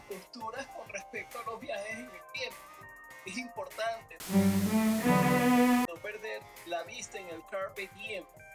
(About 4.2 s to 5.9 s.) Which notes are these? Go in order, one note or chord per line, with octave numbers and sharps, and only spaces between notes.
G2 F#3 G3
A3
E2 D3 F#3 B3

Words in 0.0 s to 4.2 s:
posturas con respecto a los viajes en el tiempo, es importante